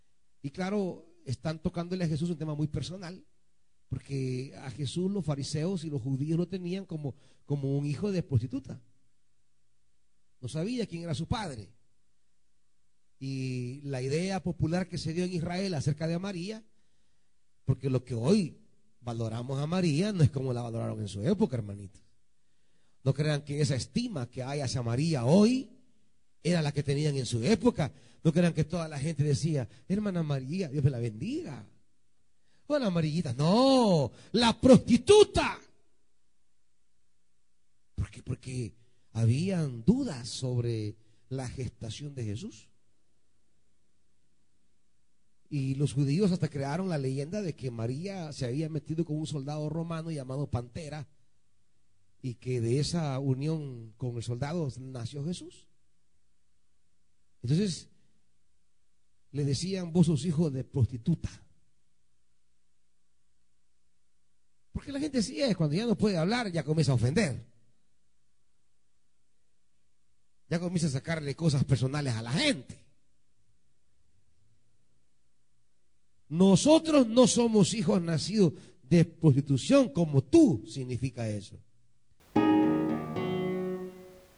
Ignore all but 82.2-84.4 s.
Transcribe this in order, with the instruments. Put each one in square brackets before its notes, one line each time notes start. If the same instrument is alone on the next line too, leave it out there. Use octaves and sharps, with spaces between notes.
[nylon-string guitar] F#3 D#4 G#4
D#2
D#2
F#3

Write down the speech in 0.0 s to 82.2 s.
Y claro, están tocándole a Jesús un tema muy personal, porque a Jesús los fariseos y los judíos lo tenían como, como un hijo de prostituta. No sabía quién era su padre. Y la idea popular que se dio en Israel acerca de María, porque lo que hoy valoramos a María no es como la valoraron en su época, hermanitos. No crean que esa estima que hay hacia María hoy era la que tenían en su época. No crean que toda la gente decía, hermana María, Dios me la bendiga. Hola amarillita. No, la prostituta. ¿Por qué? Porque habían dudas sobre la gestación de Jesús. Y los judíos hasta crearon la leyenda de que María se había metido con un soldado romano llamado Pantera y que de esa unión con el soldado nació Jesús. Entonces, le decían, vos sos hijo de prostituta. Porque la gente sí es, cuando ya no puede hablar, ya comienza a ofender. Ya comienza a sacarle cosas personales a la gente. Nosotros no somos hijos nacidos de prostitución como tú significa eso.